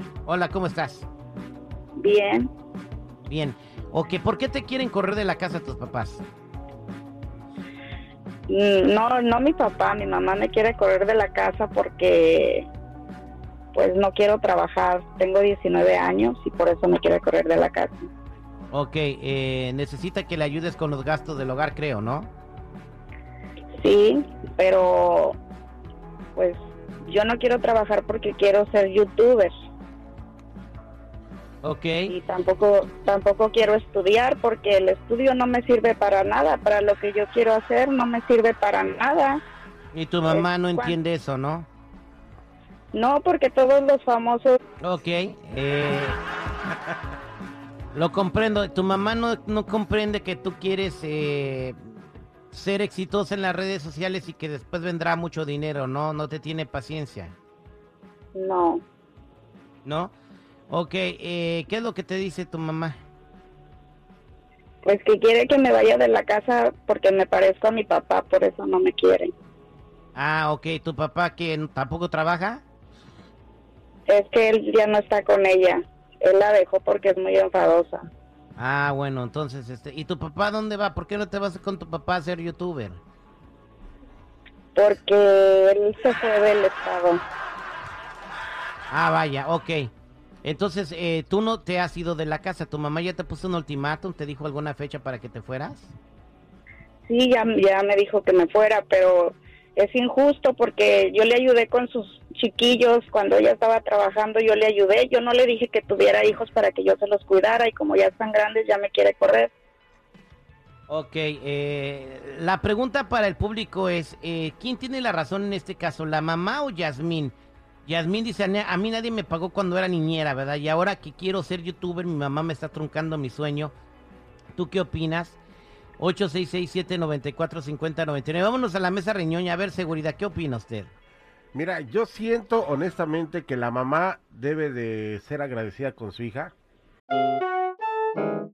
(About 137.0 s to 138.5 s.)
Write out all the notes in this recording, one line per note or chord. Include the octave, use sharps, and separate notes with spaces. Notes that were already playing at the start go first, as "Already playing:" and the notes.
C3 C4 G#4 F5
F#4
A4 A5
D#3 E3 G3 G#3 C#4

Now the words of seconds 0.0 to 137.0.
Hola, ¿cómo estás? Bien. Bien. Ok, ¿por qué te quieren correr de la casa tus papás? Mm, No, no mi papá, mi mamá me quiere correr de la casa porque pues no quiero trabajar. Tengo 19 años y por eso me quiere correr de la casa. Ok, eh, necesita que le ayudes con los gastos del hogar, creo, ¿no? Sí, pero pues yo no quiero trabajar porque quiero ser youtuber Ok. y tampoco tampoco quiero estudiar porque el estudio no me sirve para nada, para lo que yo quiero hacer no me sirve para nada. Y tu mamá no ¿cuán- entiende eso, ¿no? No, porque todos los famosos Ok. eh, lo comprendo. Tu mamá no, no comprende que tú quieres eh, ser exitosa en las redes sociales y que después vendrá mucho dinero, ¿no? No te tiene paciencia, no, ¿no? Ok, eh, ¿qué es lo que te dice tu mamá? pues que quiere que me vaya de la casa porque me parezco a mi papá, por eso no me quiere. Ah, ok, ¿tu papá que tampoco trabaja? Es que él ya no está con ella. Él la dejó porque es muy enfadosa. Ah, bueno, entonces, este, ¿y tu papá dónde va? ¿Por qué no te vas con tu papá a ser youtuber? Porque él se fue del estado. Ah, vaya, ok. Entonces, eh, tú no te has ido de la casa. ¿Tu mamá ya te puso un ultimátum? ¿Te dijo alguna fecha para que te fueras? Sí, ya, ya me dijo que me fuera, pero es injusto porque yo le ayudé con sus chiquillos cuando ella estaba trabajando, yo le ayudé, yo no le dije que tuviera hijos para que yo se los cuidara y como ya están grandes ya me quiere correr. Ok, eh, la pregunta para el público es, eh, ¿quién tiene la razón en este caso, la mamá o Yasmín? Yasmín dice, "A- mí nadie me pagó cuando era niñera, ¿verdad? Y ahora que quiero ser youtuber, mi mamá me está truncando mi sueño. ¿Tú qué opinas? 866-794-5099. Vámonos a la mesa reñoña. A ver, seguridad, ¿qué opina usted? Mira, yo siento honestamente que la mamá debe de ser agradecida con su hija.